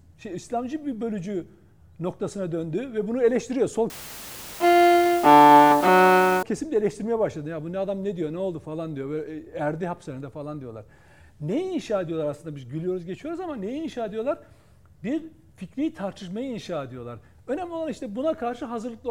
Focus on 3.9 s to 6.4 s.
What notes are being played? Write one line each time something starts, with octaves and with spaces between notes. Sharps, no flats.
F4
D3
F#3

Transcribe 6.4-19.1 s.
kesim de eleştirmeye başladı. Ya bu ne adam ne diyor, ne oldu falan diyor. Böyle e, erdi hapishanede falan diyorlar. Neyi inşa ediyorlar aslında biz gülüyoruz geçiyoruz ama neyi inşa ediyorlar? Bir fikri tartışmayı inşa ediyorlar. Önemli olan işte buna karşı hazırlıklı